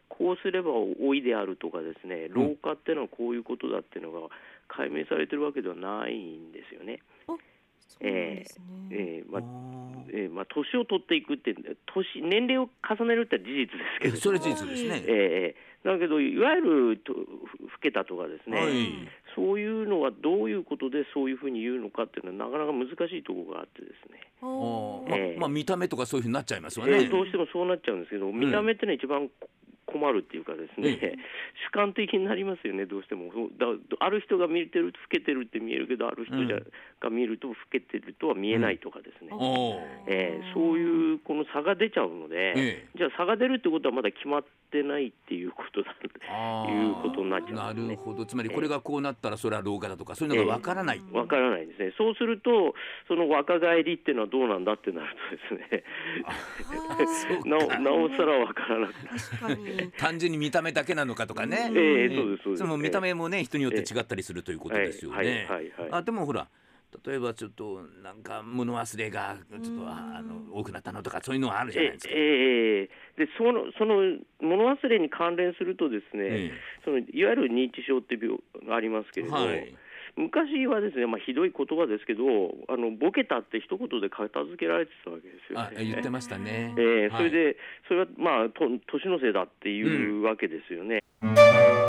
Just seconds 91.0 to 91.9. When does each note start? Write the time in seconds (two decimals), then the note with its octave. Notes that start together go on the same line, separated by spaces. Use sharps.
91.22 A2
91.36 D5
91.52 B2